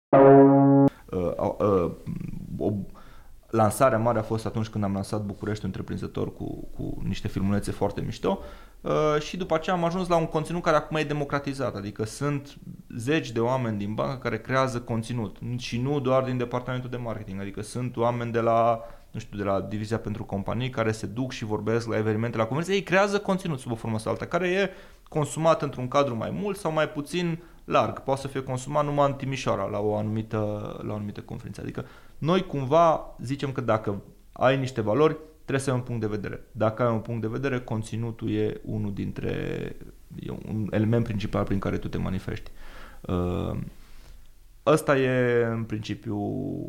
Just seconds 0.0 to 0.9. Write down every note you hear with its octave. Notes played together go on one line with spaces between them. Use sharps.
C#3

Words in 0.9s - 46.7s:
uh, uh, o, lansarea mare a fost atunci când am lansat București întreprinzător cu, cu niște filmulețe foarte mișto uh, și după aceea am ajuns la un conținut care acum e democratizat, adică sunt zeci de oameni din bancă care creează conținut și nu doar din departamentul de marketing, adică sunt oameni de la nu știu, de la divizia pentru companii care se duc și vorbesc la evenimente, la conferințe, ei creează conținut sub o formă sau alta, care e consumat într-un cadru mai mult sau mai puțin larg. Poate să fie consumat numai în Timișoara la o anumită, la o anumită conferință. Adică noi cumva zicem că dacă ai niște valori, trebuie să ai un punct de vedere. Dacă ai un punct de vedere, conținutul e unul dintre e un element principal prin care tu te manifesti. Uh, ăsta e în principiu